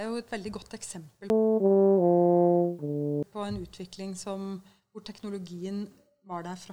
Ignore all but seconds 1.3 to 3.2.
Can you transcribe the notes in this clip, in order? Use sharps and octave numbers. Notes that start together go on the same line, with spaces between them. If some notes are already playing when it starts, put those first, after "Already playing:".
Already playing: A3
G3
F3
D3